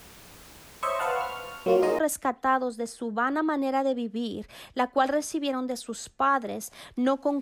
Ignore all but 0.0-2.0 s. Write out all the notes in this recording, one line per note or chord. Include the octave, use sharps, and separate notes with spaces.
C5 C#5 D#5 E5 C6 C#6
B4 C5 F5 F#5 A5
C#6 F6
F#3 A#3 F4 F#4
D#4 F4 G#4 D#5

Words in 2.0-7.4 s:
rescatados de su vana manera de vivir, la cual recibieron de sus padres, no con